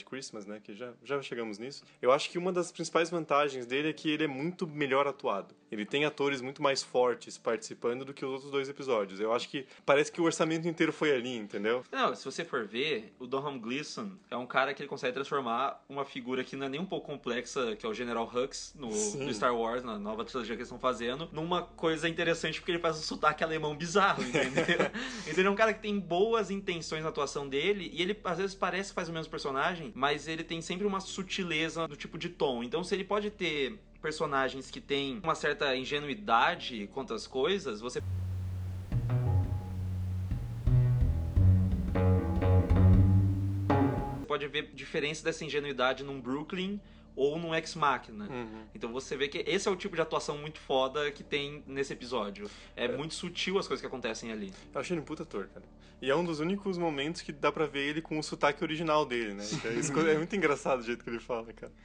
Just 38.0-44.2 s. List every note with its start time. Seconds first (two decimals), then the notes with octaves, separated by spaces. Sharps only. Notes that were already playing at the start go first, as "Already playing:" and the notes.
Already playing: F#2
38.92 A#2
39.09 B2
39.26 F#2
39.44 F#2
40.31 A#2
40.67 B2
41.01 E2
41.36 F#2
41.71 E2
41.88 E2
41.95 F#2
42.18 E2
42.36 E2
42.41 F#2
42.59 E2
42.70 E2
42.76 F#2
42.93 G2
43.69 C#3
43.80 B2
43.98 C#3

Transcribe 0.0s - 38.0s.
Christmas, né, que já, já chegamos nisso, eu acho que uma das principais vantagens dele é que ele é muito melhor atuado. Ele tem atores muito mais fortes participando do que os outros dois episódios. Eu acho que parece que o orçamento inteiro foi ali, entendeu? Não, se você for ver, o Donham Gleason é um cara que ele consegue transformar uma figura que não é nem um pouco complexa, que é o General Hux no, no Star Wars, na nova trilogia que eles estão fazendo, numa coisa interessante porque ele faz um sotaque alemão bizarro, entendeu? então ele é um cara que tem boas intenções na atuação dele e ele às vezes parece que faz o mesmo personagem, mas ele tem sempre uma sutileza no tipo de tom. Então se ele pode ter personagens que têm uma certa ingenuidade quanto às coisas, você